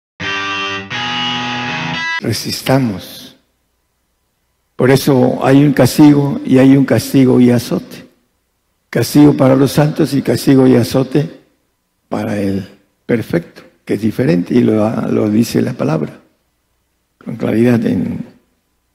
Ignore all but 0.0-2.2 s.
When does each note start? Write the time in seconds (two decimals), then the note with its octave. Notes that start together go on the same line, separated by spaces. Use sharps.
0.21 G2 G4
0.91 B2 G#4
1.69 E2 C#3
1.94 E4